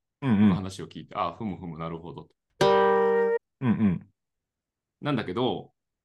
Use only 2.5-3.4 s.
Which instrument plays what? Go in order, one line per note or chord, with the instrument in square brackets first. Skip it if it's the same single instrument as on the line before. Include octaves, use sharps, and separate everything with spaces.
[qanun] G3 [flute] A#4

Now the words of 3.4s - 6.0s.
うんうん。なんだけど、